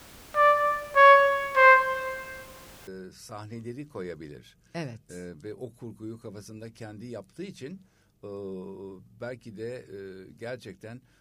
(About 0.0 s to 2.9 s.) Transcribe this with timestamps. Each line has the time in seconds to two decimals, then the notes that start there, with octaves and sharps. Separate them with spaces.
0.36 D5
0.96 C#5
1.56 C5